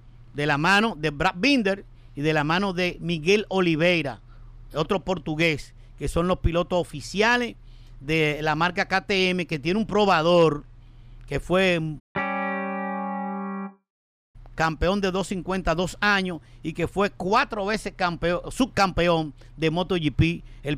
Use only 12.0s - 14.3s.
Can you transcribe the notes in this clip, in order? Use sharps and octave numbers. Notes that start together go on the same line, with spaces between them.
G3 C#4 G4